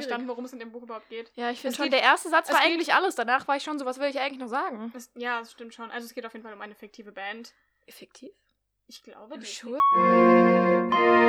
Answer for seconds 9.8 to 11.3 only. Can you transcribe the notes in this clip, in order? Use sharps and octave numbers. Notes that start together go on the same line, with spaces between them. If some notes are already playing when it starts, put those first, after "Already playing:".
Already playing: C#6
F#3 A#3 F4 C5
A#3 F4 A#4 D#5 C6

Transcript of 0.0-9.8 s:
verstanden, worum es in dem Buch überhaupt geht? Ja, ich finde schon, der erste Satz war eigentlich alles. Danach war ich schon so, was will ich eigentlich noch sagen? Es, ja, das stimmt schon. Also es geht auf jeden Fall um eine fiktive Band. Effektiv? Ich glaube, die Sure?